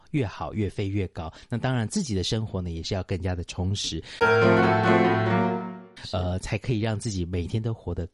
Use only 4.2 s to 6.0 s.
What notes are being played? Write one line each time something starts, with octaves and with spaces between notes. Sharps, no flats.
A2 A#4
F3 A3 C4
F#4
A2 A4
F3 A3 C4 F#4
A2
F#3 A#3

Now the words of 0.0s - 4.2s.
越好，越飞越高。那当然，自己的生活呢，也是要更加的充实，